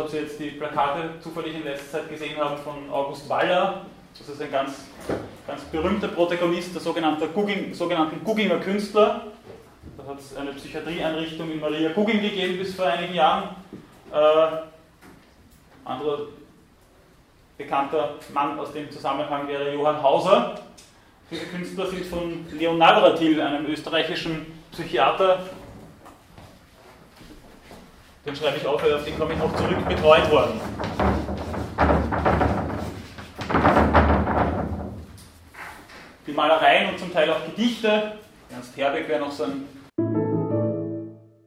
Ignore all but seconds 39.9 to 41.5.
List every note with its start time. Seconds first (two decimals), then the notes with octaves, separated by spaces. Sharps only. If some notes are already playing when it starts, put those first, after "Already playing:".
39.98 A2 E4
40.14 E3 A4
40.32 E3 G#4
40.50 A2 D5